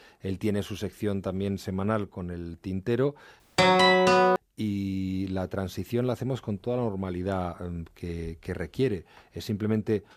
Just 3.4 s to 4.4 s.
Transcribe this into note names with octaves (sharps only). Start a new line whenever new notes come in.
F#3
B5
B3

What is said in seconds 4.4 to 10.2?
y la transición la hacemos con toda la normalidad em, que, que, requiere. Es simplemente